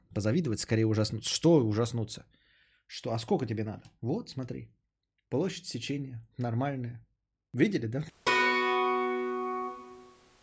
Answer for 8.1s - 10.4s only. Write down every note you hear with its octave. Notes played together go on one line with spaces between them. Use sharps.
B3 F#4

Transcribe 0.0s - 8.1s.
Позавидовать, скорее ужаснуться. Что ужаснуться? Что? А сколько тебе надо? Вот, смотри. Площадь сечения нормальная. Видели, да?